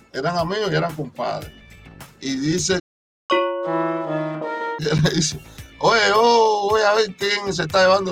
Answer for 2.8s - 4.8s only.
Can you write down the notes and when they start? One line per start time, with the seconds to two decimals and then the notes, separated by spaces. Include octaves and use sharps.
3.30 F4 C#5 C#6
3.66 E3
4.08 D#3
4.45 A#4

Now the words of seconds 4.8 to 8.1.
que le dice, oye, yo voy a ver quién se está llevando